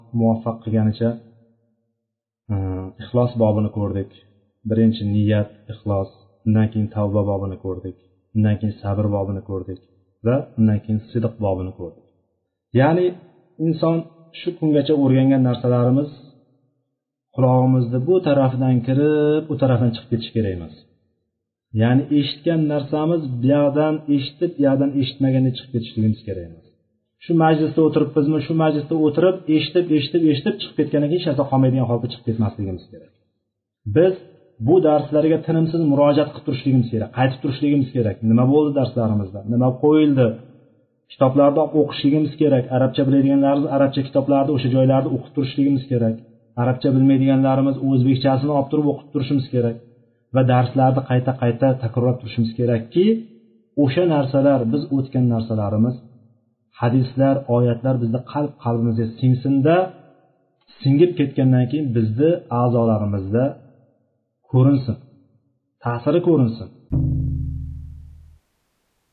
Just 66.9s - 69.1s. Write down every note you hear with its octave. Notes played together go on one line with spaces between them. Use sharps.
D#1 C3 D#3